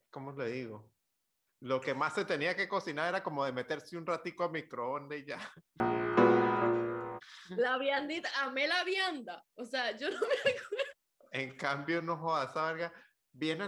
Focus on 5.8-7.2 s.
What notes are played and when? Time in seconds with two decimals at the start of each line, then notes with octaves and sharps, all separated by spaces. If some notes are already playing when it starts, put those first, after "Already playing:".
Already playing: A#1 G#3
6.17 A#2 G#3 B3 F#4
6.62 A#2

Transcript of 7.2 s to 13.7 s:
La viandita, amé la vianda, o sea, yo no me En cambio, no jodas, verga, viene